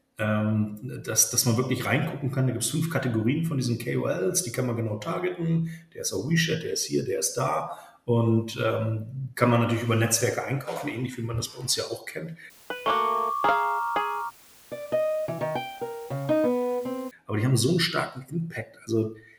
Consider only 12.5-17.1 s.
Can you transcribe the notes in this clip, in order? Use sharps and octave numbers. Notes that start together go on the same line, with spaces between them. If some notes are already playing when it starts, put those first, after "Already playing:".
B4
A3 A#3 F#4 C#6 D6
G#4 F5 A#5 F6
G#4
D5
D#5
E3
D#3
G5
A#4
C#3
D#4
B3
C4